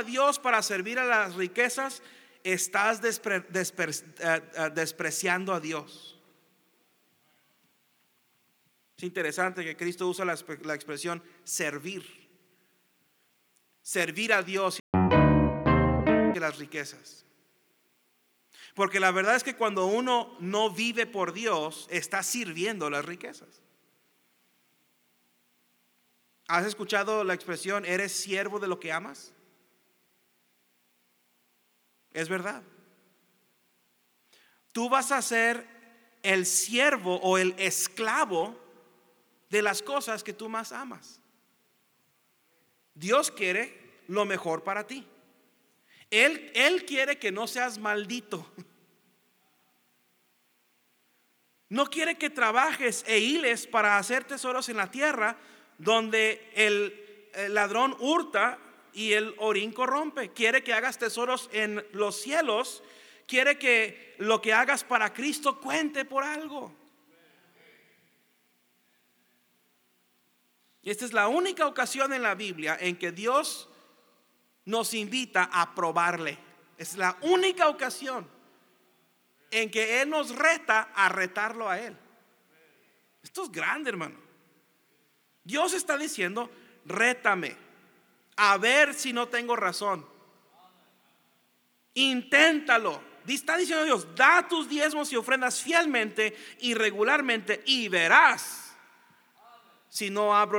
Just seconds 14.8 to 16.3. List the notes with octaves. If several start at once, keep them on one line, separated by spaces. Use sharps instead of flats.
F#2
D2 D#4 B4
D#2 C3 C4 C5
A3 D#4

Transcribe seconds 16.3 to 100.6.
y a las riquezas. Porque la verdad es que cuando uno no vive por Dios, está sirviendo las riquezas. ¿Has escuchado la expresión, eres siervo de lo que amas? Es verdad. Tú vas a ser el siervo o el esclavo de las cosas que tú más amas. Dios quiere lo mejor para ti. Él, él quiere que no seas maldito. No quiere que trabajes e hiles para hacer tesoros en la tierra donde el, el ladrón hurta y el orín corrompe. Quiere que hagas tesoros en los cielos. Quiere que lo que hagas para Cristo cuente por algo. Esta es la única ocasión en la Biblia en que Dios nos invita a probarle. Es la única ocasión en que Él nos reta a retarlo a Él. Esto es grande, hermano. Dios está diciendo, rétame, a ver si no tengo razón. Inténtalo. Está diciendo Dios, da tus diezmos y ofrendas fielmente y regularmente y verás si no abro